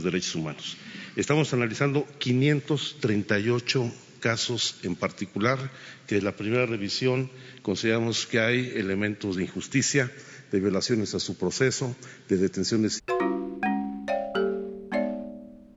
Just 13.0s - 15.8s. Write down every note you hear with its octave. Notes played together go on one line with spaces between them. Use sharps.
F#4 B4 F5 C6
G3 C#4 E4 F4
G#3 C#4
C#5 D5 E5 F5 G5
G3 A#3 G4 A4
G#3 B3 D#4 C#5 D5 E5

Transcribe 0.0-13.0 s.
derechos humanos. Estamos analizando 538 casos en particular, que en la primera revisión consideramos que hay elementos de injusticia, de violaciones a su proceso, de detenciones